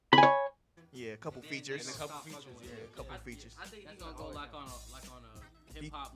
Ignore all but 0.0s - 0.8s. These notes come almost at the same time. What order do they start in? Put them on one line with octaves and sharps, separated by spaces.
B5 G#5 C#5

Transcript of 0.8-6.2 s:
Yeah, a couple And features. And a couple features, yeah, a couple I, features. I think he's gonna what go always like on a like on a hip hop